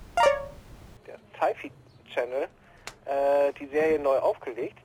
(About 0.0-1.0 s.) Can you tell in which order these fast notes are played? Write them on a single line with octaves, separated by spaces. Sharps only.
F5 A#5 D5 C#5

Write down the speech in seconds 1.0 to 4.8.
der Sci-Fi Channel, äh, die Serie neu aufgelegt.